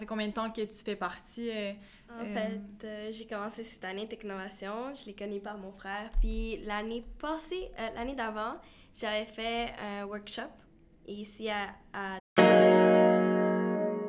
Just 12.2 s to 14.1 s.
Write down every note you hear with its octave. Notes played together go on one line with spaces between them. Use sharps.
F#3 G#3 A#3 D#4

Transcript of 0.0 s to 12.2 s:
combien de temps que tu fais partie euh, En euh, fait, j'ai commencé cette année Technovation. Je l'ai connue par mon frère. Puis l'année passée, l'année d'avant, j'avais fait un workshop ici à, à